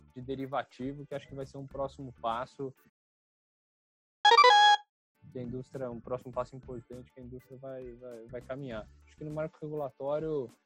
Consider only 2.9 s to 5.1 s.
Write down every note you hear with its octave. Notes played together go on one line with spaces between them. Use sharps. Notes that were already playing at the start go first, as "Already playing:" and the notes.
G#5
A#4
D6
B4
G#5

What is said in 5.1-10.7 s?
que a indústria, um próximo passo importante que a indústria vai, vai, vai caminhar. Acho que no marco regulatório